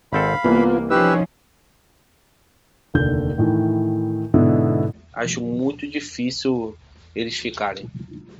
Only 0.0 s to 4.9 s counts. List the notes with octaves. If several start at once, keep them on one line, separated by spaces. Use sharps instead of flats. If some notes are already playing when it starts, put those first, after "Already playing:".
G#1 C4 A4 F5 B5
C2 E3 A#3 B3 F4
F3 C#4 D#4 G4 B4 E6
F1 D#2 D3 G6
A2 D#3 E3
G#2 B2 D3 B3 E4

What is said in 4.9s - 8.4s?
acho muito difícil eles ficarem.